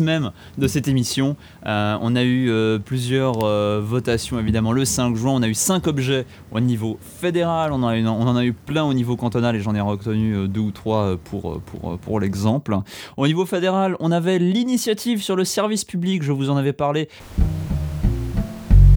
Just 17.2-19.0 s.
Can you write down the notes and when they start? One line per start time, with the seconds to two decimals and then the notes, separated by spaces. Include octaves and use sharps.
17.38 F#2 D#3
17.70 D#2 D3
18.03 A#1 C4
18.34 F3 A3
18.70 F#1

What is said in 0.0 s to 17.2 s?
même de cette émission. Euh, on a eu euh, plusieurs votations, évidemment, le 5 juin, on a eu 5 objets au niveau fédéral, on, a on en a eu plein au niveau cantonal, et j'en ai retenu deux ou trois pour, pour, pour l'exemple. Au niveau fédéral, on avait l'initiative sur le service public, je vous en avais parlé,